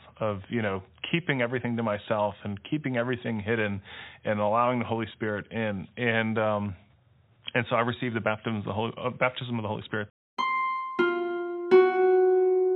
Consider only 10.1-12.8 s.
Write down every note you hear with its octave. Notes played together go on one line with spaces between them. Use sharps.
C6
F4
F#4